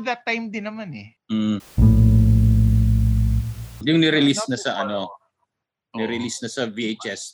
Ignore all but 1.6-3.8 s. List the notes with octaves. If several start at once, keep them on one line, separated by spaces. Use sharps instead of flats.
A#1 A2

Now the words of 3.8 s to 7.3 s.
yung ni-release na sa ano, ni-release na sa VHS.